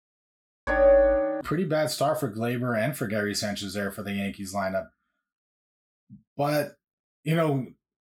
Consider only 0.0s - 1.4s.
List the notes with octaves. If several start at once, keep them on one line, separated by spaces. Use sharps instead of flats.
G#1 D#3 D4 C#5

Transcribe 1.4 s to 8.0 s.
pretty bad start for Gleyber and for Gary Sanchez there for the Yankees lineup. But, you know,